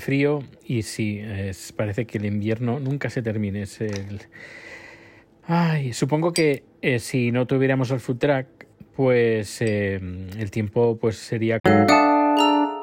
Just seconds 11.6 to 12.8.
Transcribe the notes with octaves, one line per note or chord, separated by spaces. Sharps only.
G#2 F#3 A4 F5
D4 E5 F#5 A5 D#6
G#4 A#5 E6